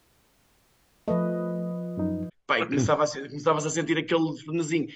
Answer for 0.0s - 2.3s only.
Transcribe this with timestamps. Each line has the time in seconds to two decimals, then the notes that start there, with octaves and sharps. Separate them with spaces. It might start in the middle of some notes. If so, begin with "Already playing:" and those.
1.08 F3 A3 B4 D#5
1.97 F#2 D#4